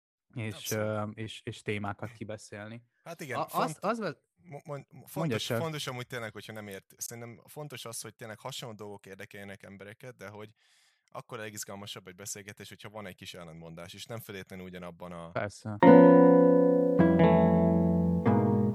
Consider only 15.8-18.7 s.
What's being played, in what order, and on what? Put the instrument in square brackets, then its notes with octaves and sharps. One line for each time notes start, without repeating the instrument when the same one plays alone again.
[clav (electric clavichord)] F3 [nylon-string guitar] B3 C#4 [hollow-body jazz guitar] A#5
[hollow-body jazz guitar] F2 G3 E4
[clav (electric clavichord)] E3 A3
[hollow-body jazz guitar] G#2 B2 A#3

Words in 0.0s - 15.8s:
és, és, és témákat kibeszélni. Hát igen, a, font, az, az, mond, fontos, fontos amúgy tényleg, hogyha nem ért. Szerintem fontos az, hogy tényleg hasonló dolgok érdekeljenek embereket, de hogy akkor legizgalmasabb egy beszélgetés, hogyha van egy kis ellentmondás, és nem feltétlenül ugyanabban a, persze,